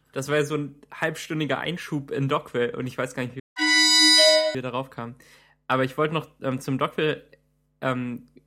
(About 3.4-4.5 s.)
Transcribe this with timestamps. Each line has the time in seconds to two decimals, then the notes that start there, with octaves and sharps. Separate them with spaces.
3.58 D#4 F#5 B5
4.18 D#5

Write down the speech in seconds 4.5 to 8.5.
wir darauf kamen. Aber ich wollte noch ähm, zum Dockville ähm,